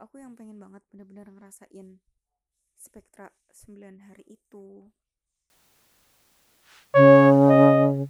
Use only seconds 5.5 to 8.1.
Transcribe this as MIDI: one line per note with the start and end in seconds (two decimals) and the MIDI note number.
6.95 8.02 49
6.95 7.28 73
7.49 7.88 75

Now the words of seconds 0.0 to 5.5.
Aku yang pengen banget bener-bener ngerasain spektra 9 hari itu.